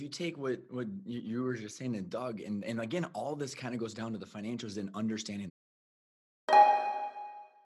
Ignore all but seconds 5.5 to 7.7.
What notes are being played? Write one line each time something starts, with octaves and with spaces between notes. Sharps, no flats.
D#5 G#5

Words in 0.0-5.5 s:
you take what what you, you were just saying to Doug, and and again, all this kind of goes down to the financials and understanding